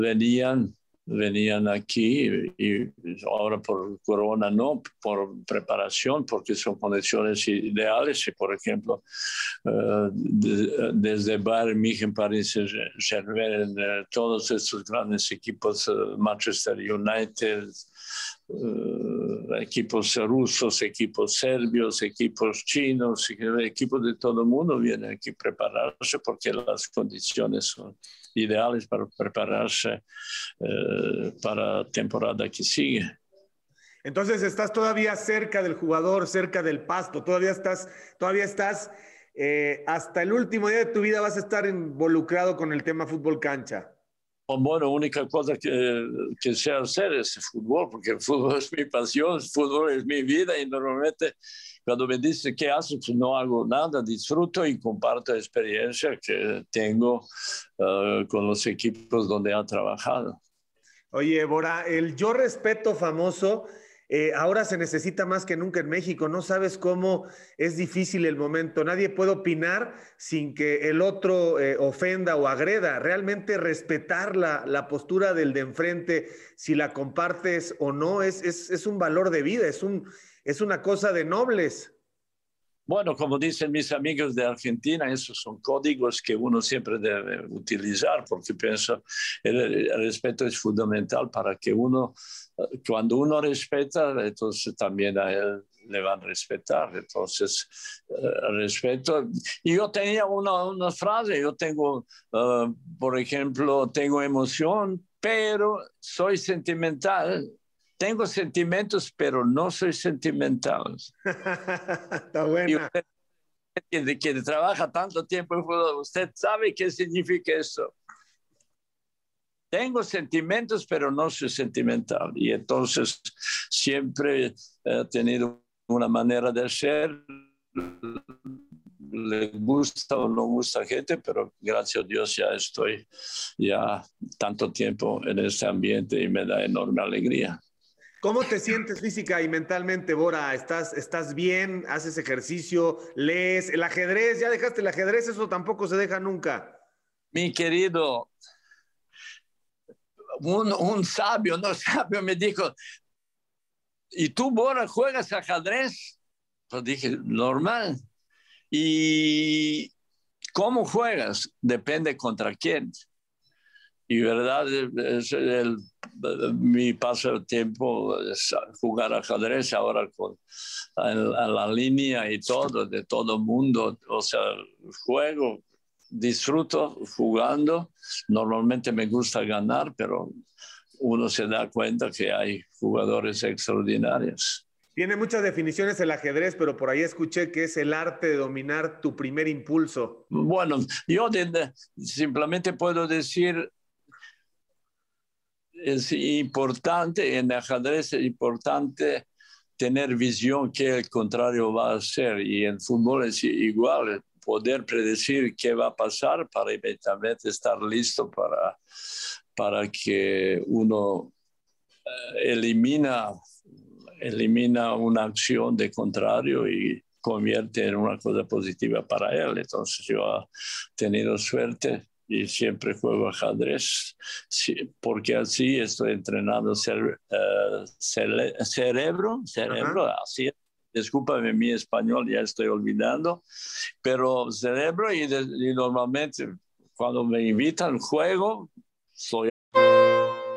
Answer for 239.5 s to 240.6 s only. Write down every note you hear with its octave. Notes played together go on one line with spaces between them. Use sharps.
A#2 C5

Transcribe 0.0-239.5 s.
venían venían aquí y ahora por corona no, por preparación, porque son condiciones ideales. Y por ejemplo, uh, de, desde Bayern München, Paris Saint-Germain, eh, todos estos grandes equipos, uh, Manchester United, equipos rusos, equipos serbios, equipos chinos, equipos de todo el mundo vienen aquí a prepararse porque las condiciones son ideales para prepararse uh, para la temporada que sigue. Entonces estás todavía cerca del jugador, cerca del pasto, todavía estás, todavía estás, eh, hasta el último día de tu vida vas a estar involucrado con el tema fútbol cancha. Bueno, única cosa que, que sé hacer es fútbol, porque el fútbol es mi pasión, el fútbol es mi vida y normalmente cuando me dice qué haces, pues no hago nada, disfruto y comparto experiencia que tengo uh, con los equipos donde he trabajado. Oye, Bora, el yo respeto famoso eh, ahora se necesita más que nunca en México. No sabes cómo es difícil el momento. Nadie puede opinar sin que el otro eh, ofenda o agreda. Realmente respetar la, la, postura del de enfrente, si la compartes o no, es, es, es un valor de vida, es, un, es una cosa de nobles. Bueno, como dicen mis amigos de Argentina, esos son códigos que uno siempre debe utilizar porque pienso el, el respeto es fundamental para que uno cuando uno respeta, entonces también a él le van a respetar. Entonces, uh, respeto. Y yo tenía una, una frase, yo tengo, uh, por ejemplo, tengo emoción, pero soy sentimental. Tengo sentimientos, pero no soy sentimental. Está buena. Y que trabaja tanto tiempo en fútbol, usted sabe qué significa eso tengo sentimientos, pero no soy sentimental. Y entonces siempre he tenido una manera de ser. Le gusta o no gusta a gente, pero gracias a Dios ya estoy ya tanto tiempo en este ambiente y me da enorme alegría. ¿Cómo te sientes física y mentalmente, Bora? ¿Estás, ¿Estás bien? ¿Haces ejercicio? ¿Lees? ¿El ajedrez? ¿Ya dejaste el ajedrez? Eso tampoco se deja nunca. Mi querido, un, sabio, no sabio, me dijo, ¿y tú, Bora, juegas ajedrez? Pues dije, normal. ¿Y cómo juegas? Depende contra quién. Y verdad, es el, mi pasatiempo es jugar ajedrez ahora con a la línea y todo, de todo mundo. O sea, juego disfruto jugando. Normalmente me gusta ganar, pero uno se da cuenta que hay jugadores extraordinarios. Tiene muchas definiciones el ajedrez, pero por ahí escuché que es el arte de dominar tu primer impulso. Bueno, yo de, simplemente puedo decir, es importante, en ajedrez es importante tener visión que el contrario va a hacer y en fútbol es igual poder predecir qué va a pasar para eventualmente estar listo para, para que uno eh, elimina, elimina una acción de contrario y convierte en una cosa positiva para él. Entonces yo he tenido suerte y siempre juego ajedrez, porque así estoy entrenando cerebro, cerebro, así discúlpame mi español, ya estoy olvidando, pero cerebro y, de, y normalmente cuando me invitan juego, soy